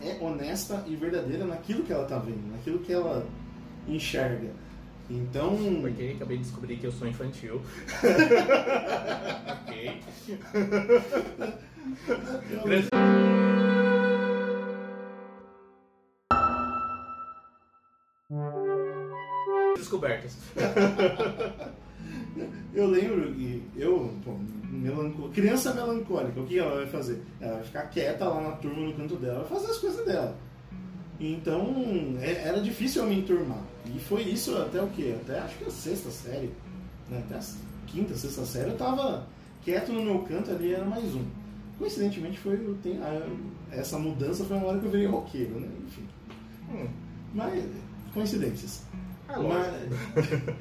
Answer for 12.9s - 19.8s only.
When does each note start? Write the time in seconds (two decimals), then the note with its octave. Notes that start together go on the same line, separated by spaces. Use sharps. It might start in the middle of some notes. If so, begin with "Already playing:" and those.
12.92 G3 A#3 C4 B4
16.31 E6
18.30 D3
18.55 G4
18.75 C#5
19.12 B5
19.29 B5
19.46 G4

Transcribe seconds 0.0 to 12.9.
é honesta e verdadeira naquilo que ela tá vendo, naquilo que ela enxerga. Então. Porque acabei de descobrir que eu sou infantil. ok. Grandes